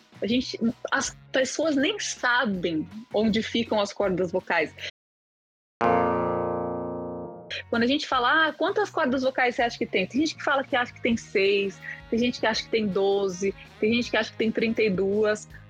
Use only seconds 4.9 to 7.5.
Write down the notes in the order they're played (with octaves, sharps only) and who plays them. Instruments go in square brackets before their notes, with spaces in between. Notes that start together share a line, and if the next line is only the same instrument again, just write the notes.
[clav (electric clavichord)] F2 A#2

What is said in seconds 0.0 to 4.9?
A gente, as pessoas nem sabem onde ficam as cordas vocais.